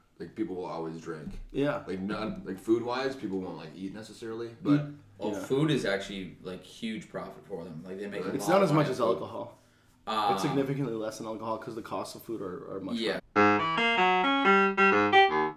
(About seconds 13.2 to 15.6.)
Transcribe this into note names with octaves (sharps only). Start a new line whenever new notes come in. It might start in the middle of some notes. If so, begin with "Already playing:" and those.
G#2
E3
A#3
F#3
C#4
G3
G3
G#2
G4
D#2